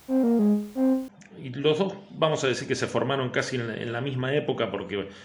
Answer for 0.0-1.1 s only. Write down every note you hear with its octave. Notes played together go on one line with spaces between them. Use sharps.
C4
A#3
G#3
C4